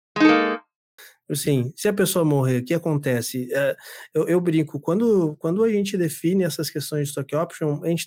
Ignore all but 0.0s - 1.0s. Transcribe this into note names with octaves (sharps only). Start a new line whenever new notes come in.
G#3 A#3 D#4 A4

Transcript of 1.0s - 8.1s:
Assim, se a pessoa morrer, o que acontece? É, eu, eu, brinco, quando, quando a gente define essas questões de stock option, a gente